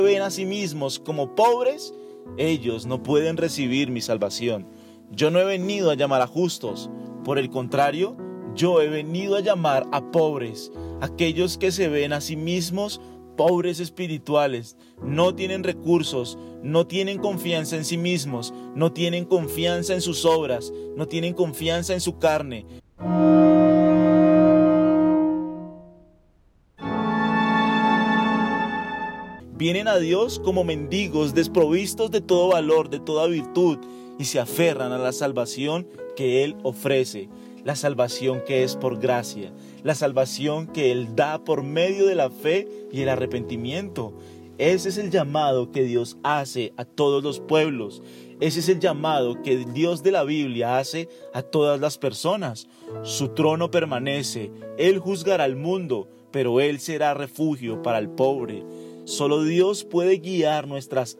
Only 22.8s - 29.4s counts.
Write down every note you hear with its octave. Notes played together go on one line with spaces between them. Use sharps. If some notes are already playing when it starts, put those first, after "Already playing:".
F3 D#4
E2 F#3 G#3 A3 C#4 A5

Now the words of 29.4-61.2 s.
vienen a Dios como mendigos desprovistos de todo valor, de toda virtud, y se aferran a la salvación que Él ofrece, la salvación que es por gracia, la salvación que Él da por medio de la fe y el arrepentimiento. Ese es el llamado que Dios hace a todos los pueblos. Ese es el llamado que Dios de la Biblia hace a todas las personas. Su trono permanece, Él juzgará al mundo, pero Él será refugio para el pobre. Solo Dios puede guiar nuestras